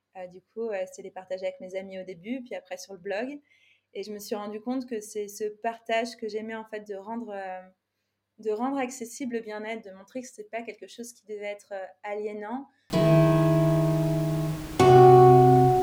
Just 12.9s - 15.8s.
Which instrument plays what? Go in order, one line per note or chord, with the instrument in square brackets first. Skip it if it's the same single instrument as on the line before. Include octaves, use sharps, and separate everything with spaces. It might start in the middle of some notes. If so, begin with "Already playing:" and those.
[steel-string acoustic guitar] D#3 E4 G#4
[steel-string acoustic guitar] C3 [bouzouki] F#4